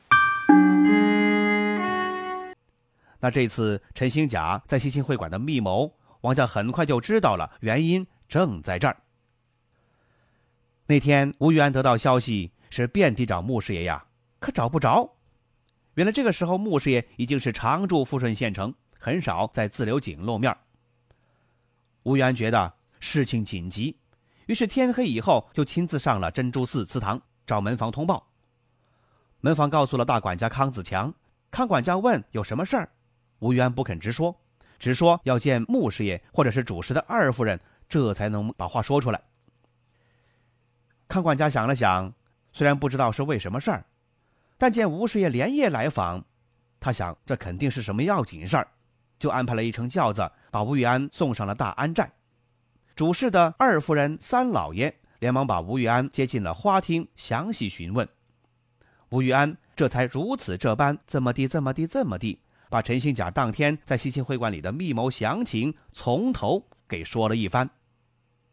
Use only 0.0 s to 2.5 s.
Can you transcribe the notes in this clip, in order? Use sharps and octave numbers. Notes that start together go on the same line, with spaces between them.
D6 G6
F#3 D4
G#3 G#4
F#4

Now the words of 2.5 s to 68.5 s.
那这次陈兴甲在西青会馆的密谋，王家很快就知道了，原因正在这儿。那天吴玉安得到消息，是遍地找穆师爷呀，可找不着。原来这个时候穆师爷已经是常驻富顺县城，很少在自流井露面。吴玉安觉得事情紧急。于是天黑以后，就亲自上了珍珠寺祠堂找门房通报。门房告诉了大管家康子强，康管家问有什么事儿，吴渊不肯直说，只说要见穆师爷或者是主事的二夫人，这才能把话说出来。康管家想了想，虽然不知道是为什么事儿，但见吴师爷连夜来访，他想这肯定是什么要紧事儿，就安排了一乘轿子把吴玉安送上了大安寨。主事的二夫人、三老爷连忙把吴玉安接进了花厅，详细询问。吴玉安这才如此这般，这么地，这么地，这么地，把陈兴甲当天在西青会馆里的密谋详情从头给说了一番。